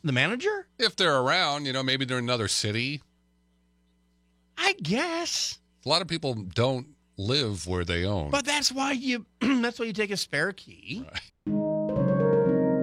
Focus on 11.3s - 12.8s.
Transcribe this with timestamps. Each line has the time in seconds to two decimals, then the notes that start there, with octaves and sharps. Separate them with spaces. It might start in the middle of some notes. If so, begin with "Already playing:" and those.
11.47 D#3 G#3 D#4
11.89 C5
11.96 C#3 F#3 C#4 C#5
12.08 C#5
12.20 A#4
12.33 A#4
12.45 F3 C4 D#4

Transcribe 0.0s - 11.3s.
the manager? If they're around, you know, maybe they're in another city. I guess. A lot of people don't live where they own. But that's why you that's why you take a spare key.